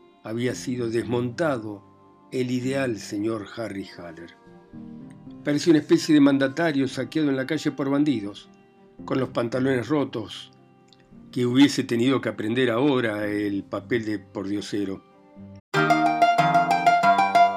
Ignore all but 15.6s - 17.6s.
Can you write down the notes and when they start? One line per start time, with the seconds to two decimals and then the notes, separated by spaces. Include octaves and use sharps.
15.74 D#3 A#3 D#4 G4
15.90 F5
16.06 G5
16.22 F5
16.38 F2 D#3 F5
16.54 F5
16.71 G5
16.86 F5
17.03 G2 G3 F5
17.18 G5
17.35 F5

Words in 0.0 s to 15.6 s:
había sido desmontado el ideal señor Harry Haller. Parecía una especie de mandatario saqueado en la calle por bandidos, con los pantalones rotos, que hubiese tenido que aprender ahora el papel de pordiosero,